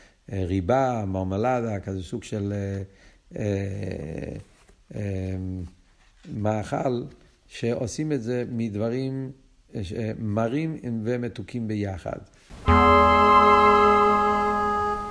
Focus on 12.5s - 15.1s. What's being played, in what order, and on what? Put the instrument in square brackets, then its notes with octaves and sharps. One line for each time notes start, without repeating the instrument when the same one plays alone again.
[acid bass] E2 [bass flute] G#3 [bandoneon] G#4 [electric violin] C6 E6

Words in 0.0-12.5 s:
אה, ריבה, מרמלדה, כזה סוג של אה, אה, אה, מאכל, שעושים את זה מדברים אה, מרים ומתוקים ביחד.